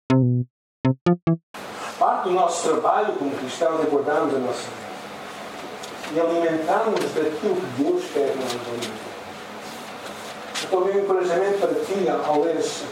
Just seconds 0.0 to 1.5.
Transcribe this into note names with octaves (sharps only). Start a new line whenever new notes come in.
C3
B2
C3
F3
E3